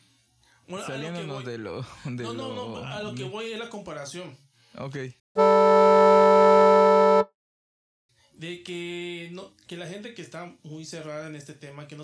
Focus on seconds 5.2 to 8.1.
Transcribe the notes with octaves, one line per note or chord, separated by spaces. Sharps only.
G3 A4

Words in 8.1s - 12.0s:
De que, no, que la gente que está muy cerrada en este tema, que no